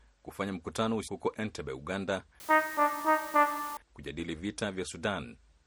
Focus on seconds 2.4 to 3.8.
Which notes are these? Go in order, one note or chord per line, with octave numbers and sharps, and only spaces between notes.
D#4
D4
D#4
D4